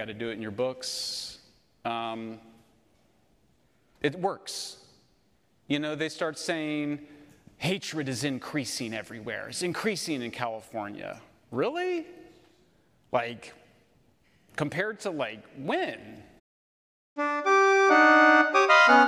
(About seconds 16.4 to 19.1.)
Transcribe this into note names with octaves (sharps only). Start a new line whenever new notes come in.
D4
G4 D6
D4 D#4 F#5
G4 C#5 D6 D#6
D#5 F5 B5 C6 D#6 F6
B3 C#4 F#5 F6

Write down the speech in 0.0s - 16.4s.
to do it in your books. Um, it works. You know, they start saying hatred is increasing everywhere. It's increasing in California. Really? Like, compared to like when?